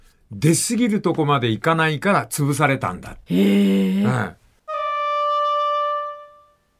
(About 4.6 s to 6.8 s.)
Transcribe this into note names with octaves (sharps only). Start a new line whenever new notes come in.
D#5
D5